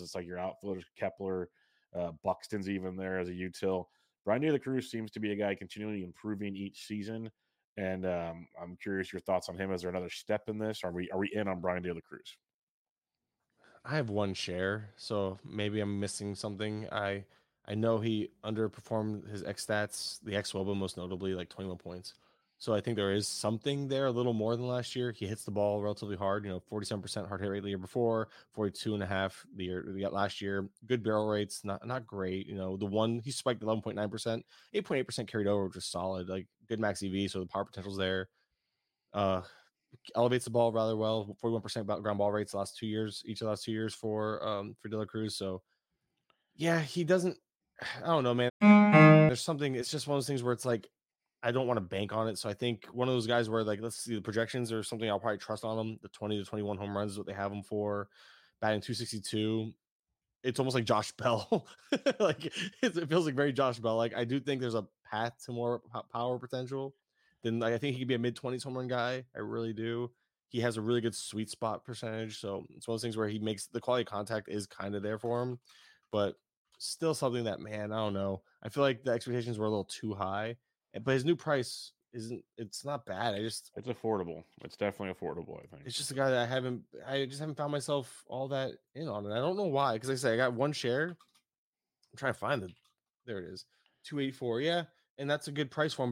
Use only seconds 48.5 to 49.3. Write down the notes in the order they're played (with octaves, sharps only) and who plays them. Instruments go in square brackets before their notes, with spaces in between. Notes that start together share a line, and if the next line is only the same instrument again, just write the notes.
[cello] G#3
D#3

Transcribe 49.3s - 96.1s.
There's something, it's just one of those things where it's like I don't want to bank on it. So I think one of those guys where like let's see the projections or something I'll probably trust on them. The 20 to 21 home runs is what they have them for. Batting 262. It's almost like Josh Bell. like it feels like very Josh Bell. Like I do think there's a path to more power potential. Then like, I think he could be a mid 20s home run guy. I really do. He has a really good sweet spot percentage. So it's one of those things where he makes the quality contact is kind of there for him, but still something that man, I don't know. I feel like the expectations were a little too high but his new price isn't it's not bad. I just it's affordable. It's definitely affordable. I think it's just a guy that I haven't I just haven't found myself all that in on, and I don't know why. Because I say I got one share. I'm trying to find the there it is, two eighty four. Yeah, and that's a good price for him.